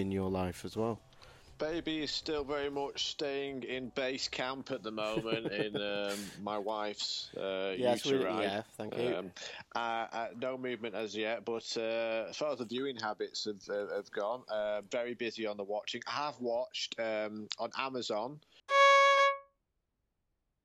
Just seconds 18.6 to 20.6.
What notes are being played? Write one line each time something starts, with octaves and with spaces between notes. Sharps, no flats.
C#5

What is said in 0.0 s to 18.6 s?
in your life as well? Baby is still very much staying in base camp at the moment in um, my wife's uh, Yes, we- yeah, thank you. Um, uh, uh, no movement as yet, but uh, as far as the viewing habits have, uh, have gone, uh, very busy on the watching. I have watched um, on Amazon.